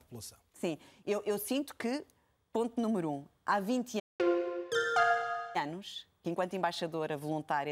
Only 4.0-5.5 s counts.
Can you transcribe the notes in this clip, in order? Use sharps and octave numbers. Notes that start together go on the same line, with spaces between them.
F4 C5
A#4 F6 G6 A6
F5 D#6 G#6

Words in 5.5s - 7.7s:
anos que, enquanto embaixadora voluntária